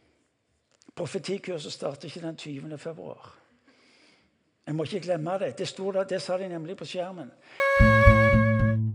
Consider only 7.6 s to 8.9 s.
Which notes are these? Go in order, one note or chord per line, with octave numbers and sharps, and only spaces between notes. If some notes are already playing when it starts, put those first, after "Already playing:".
Already playing: C#5
A2
A2
A2
A2